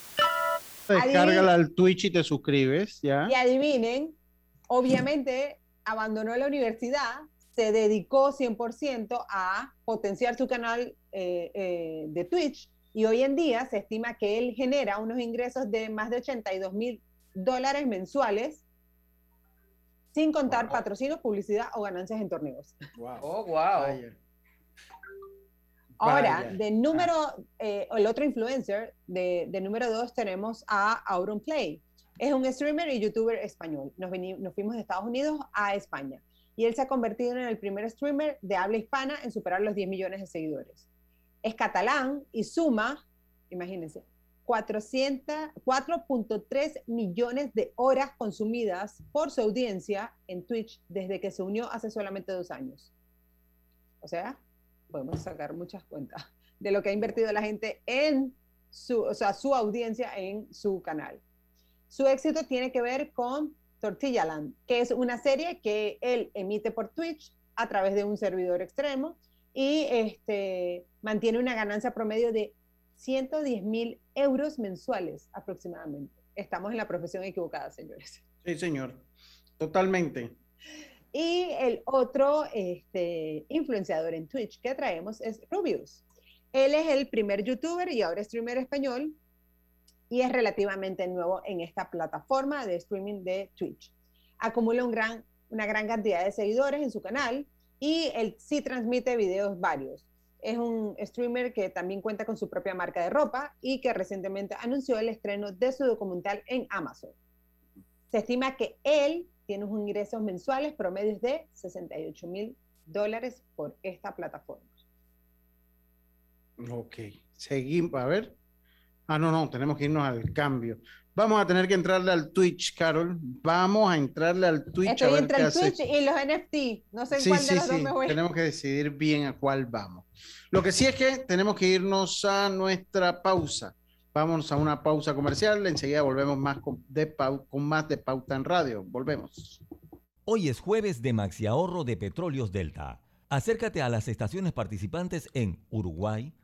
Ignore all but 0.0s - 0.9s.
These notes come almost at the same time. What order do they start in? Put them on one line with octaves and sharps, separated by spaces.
D5 E6 B5 E5 F6